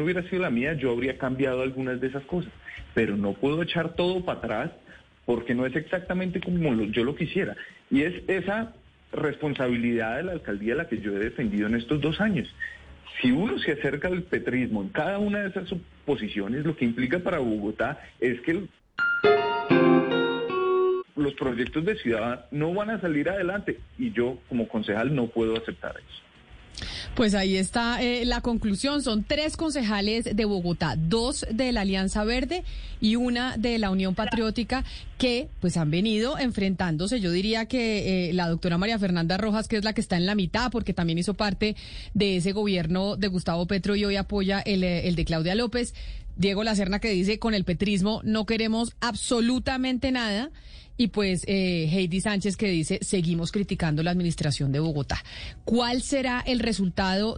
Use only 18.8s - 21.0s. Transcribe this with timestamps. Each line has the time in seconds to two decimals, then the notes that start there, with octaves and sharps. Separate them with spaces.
18.99 F6
19.24 G#4 D5 F5
19.37 A#5
19.70 E3 C4 F4 G4 C5
20.11 A#4
20.50 F#4